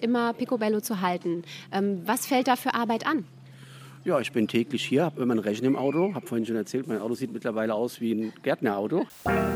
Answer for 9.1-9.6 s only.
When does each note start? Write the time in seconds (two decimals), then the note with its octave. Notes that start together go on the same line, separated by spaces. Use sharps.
9.26 E2 B2 G3 A#3 F5
9.37 E5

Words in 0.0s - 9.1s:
immer picobello zu halten. Ähm, was fällt da für Arbeit an? Ja, ich bin täglich hier, habe immer ein Rechen im Auto. Habe vorhin schon erzählt, mein Auto sieht mittlerweile aus wie ein Gärtnerauto.